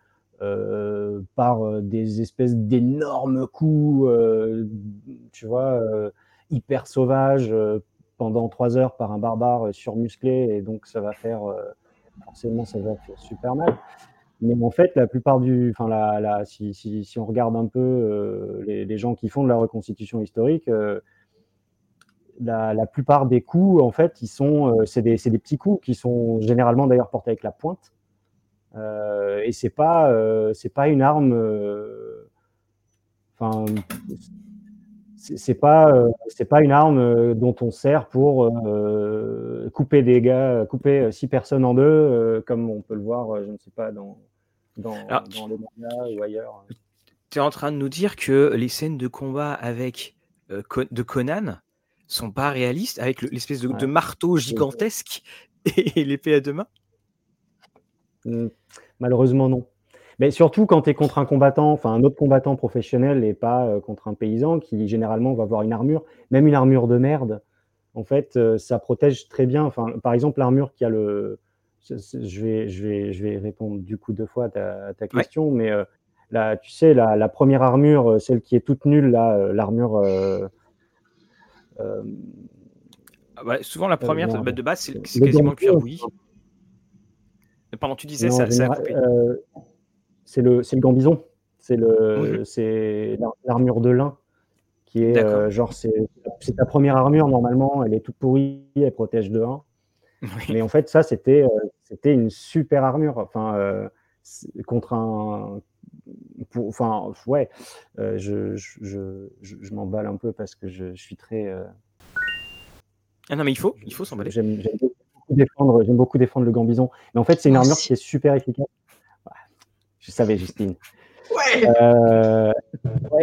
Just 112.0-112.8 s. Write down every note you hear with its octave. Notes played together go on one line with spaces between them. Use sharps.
F#6
A#6
F7